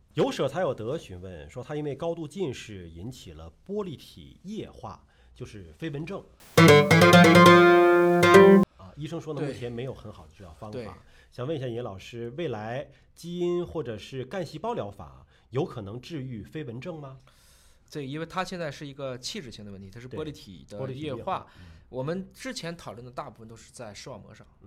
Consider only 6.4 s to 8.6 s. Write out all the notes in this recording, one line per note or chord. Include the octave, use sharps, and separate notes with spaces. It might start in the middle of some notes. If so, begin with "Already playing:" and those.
E3
D3
E3
F3
F3
E3
F3
F3
F3
G3